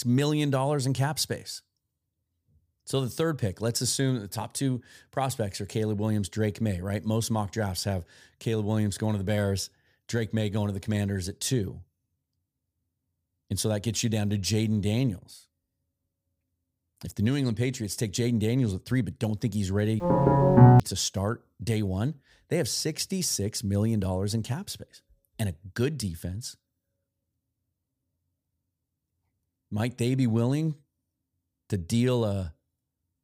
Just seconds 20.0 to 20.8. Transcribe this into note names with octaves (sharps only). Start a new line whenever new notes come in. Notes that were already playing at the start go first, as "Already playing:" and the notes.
Already playing: F3
C#3
C#3
F#3
B2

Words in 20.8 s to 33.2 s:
to start day one, they have $66 million in cap space and a good defense. Might they be willing to deal a